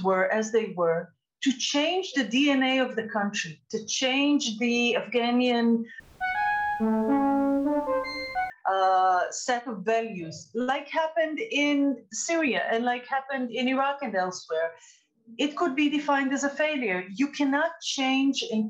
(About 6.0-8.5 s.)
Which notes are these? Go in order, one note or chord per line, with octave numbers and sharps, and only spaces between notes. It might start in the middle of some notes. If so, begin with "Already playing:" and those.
F#5
G#5
A3
C#4
D4
C5
C7
F#5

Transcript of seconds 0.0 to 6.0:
were as they were, to change the DNA of the country, to change the Afghanian